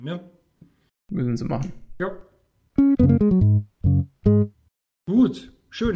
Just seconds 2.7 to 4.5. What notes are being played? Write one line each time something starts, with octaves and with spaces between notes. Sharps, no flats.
C#4
F#2 C#3 B3
A#3
G#3
F#3
G#2
F#2 C#3
G#2 G#3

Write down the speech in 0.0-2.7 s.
Ne? Müssen sie machen. Ja.